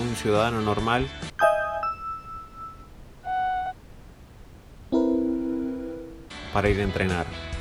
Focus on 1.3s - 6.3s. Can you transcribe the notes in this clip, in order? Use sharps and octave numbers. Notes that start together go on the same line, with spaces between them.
D#5 E5 G#5 D#6 G6
E6
F#5
C4 E4 A#4 B4